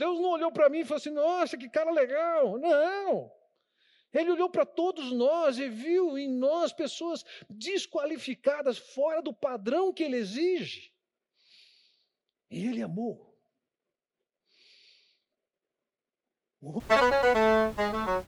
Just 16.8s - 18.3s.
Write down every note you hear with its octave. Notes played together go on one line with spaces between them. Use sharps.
A3
C#4
B3
C#4
B3
A3
G#3
A3
F#3